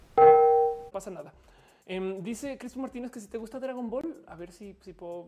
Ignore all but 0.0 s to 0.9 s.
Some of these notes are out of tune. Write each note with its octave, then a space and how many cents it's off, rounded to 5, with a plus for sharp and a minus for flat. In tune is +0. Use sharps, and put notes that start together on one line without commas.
A#4 +10 G5 -15